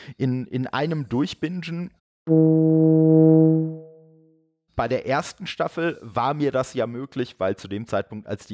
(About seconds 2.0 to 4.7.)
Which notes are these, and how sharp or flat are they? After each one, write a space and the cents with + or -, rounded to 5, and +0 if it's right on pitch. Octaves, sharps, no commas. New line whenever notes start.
D#3 +40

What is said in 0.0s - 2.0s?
in, in einem durchbingen.